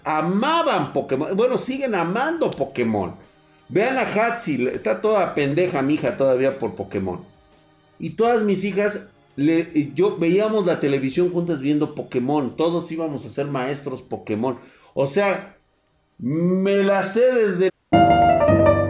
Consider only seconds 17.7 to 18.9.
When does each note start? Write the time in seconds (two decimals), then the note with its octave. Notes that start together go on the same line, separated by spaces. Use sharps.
17.92 G1 G2 E3 F5
18.10 F5
18.22 F5
18.29 E5
18.40 D5
18.47 G1 G2 E3 D#5
18.59 D#5
18.66 D5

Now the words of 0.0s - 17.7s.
amaban Pokémon. Bueno, siguen amando Pokémon. Vean a Hatsi, está toda pendeja mi hija todavía por Pokémon. Y todas mis hijas, yo veíamos la televisión juntas viendo Pokémon. Todos íbamos a ser maestros Pokémon. O sea, me la sé desde